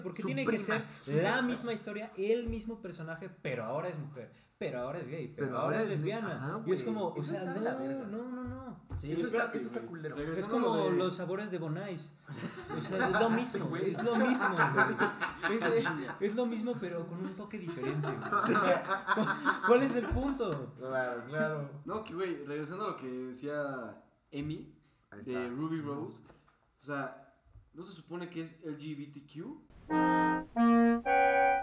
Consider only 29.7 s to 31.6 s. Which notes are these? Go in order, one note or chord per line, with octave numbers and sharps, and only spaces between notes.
G#2 D#3 F3 C4 D#4
A#3
B3 C#4 B4 C#5 G5